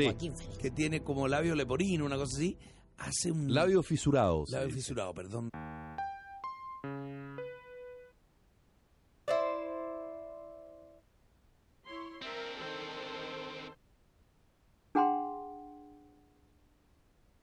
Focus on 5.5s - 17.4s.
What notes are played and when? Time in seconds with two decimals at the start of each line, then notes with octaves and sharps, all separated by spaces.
5.54 D#2
5.98 G5
6.44 C6
6.84 C#3
7.38 B4
9.28 E4 C5 D5
11.86 E4 C#5 C6
12.22 C4 D4 A#4 E5
12.58 D#3 A4 C5
14.95 D4 G#4 F#5 G5 A#5 C6